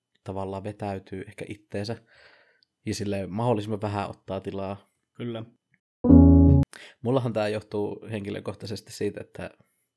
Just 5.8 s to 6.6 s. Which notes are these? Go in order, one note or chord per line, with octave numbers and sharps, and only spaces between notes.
B3
E2 C#4
C#3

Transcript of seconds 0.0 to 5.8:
tavallaan vetäytyy ehkä itteensä ja silleen mahdollisimman vähän ottaa tilaa Kyllä.